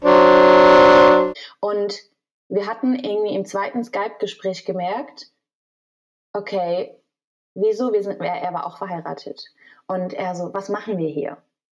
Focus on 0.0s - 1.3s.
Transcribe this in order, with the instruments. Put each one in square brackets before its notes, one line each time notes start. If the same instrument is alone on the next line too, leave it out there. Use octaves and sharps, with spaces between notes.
[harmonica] F#3 D4 C5